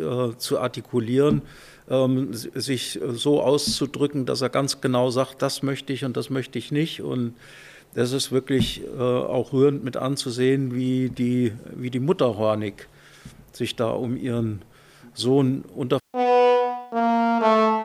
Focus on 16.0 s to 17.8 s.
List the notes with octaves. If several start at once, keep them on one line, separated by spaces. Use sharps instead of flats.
B3
A#3
A3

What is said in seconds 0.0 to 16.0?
äh, zu artikulieren, ähm, sich so auszudrücken, dass er ganz genau sagt, das möchte ich und das möchte ich nicht. Und das ist wirklich äh, auch rührend mit anzusehen, wie die, wie die Mutter Hornig sich da um ihren Sohn unter